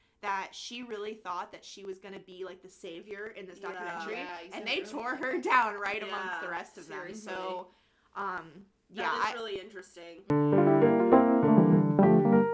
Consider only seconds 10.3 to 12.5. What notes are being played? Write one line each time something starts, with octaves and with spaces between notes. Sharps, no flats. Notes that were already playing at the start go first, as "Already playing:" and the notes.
Already playing: D3
G3
F4
E4 G4
A#3
F4
A#3 C4 E4
D3
A3
E3 G3
D3
G3
F3 A3 G4
G3 A#3
A#4